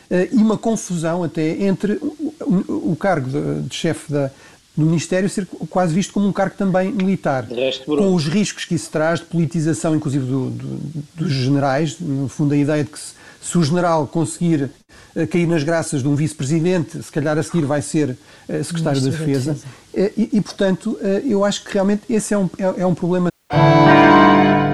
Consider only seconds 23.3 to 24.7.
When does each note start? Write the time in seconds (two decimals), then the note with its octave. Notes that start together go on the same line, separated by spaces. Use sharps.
23.51 A1 D3 E4 F#5 G6
23.86 G3 D#4 F4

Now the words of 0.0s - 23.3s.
e uma confusão até entre o, o, o cargo de, de chefe da, do Ministério ser quase visto como um cargo também militar, com os riscos que isso traz de politização, inclusive do, do, dos generais, no fundo a ideia de que se, se o general conseguir uh, cair nas graças de um vice-presidente, se calhar a seguir vai ser uh, secretário da Defesa. defesa. Uh, e, e, portanto, eu acho que realmente esse é um, é, é um problema